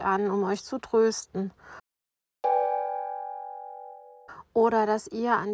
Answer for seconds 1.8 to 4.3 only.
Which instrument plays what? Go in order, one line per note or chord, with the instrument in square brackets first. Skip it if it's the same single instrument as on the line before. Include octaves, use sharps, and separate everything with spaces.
[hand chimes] B4 D5 G5 G#5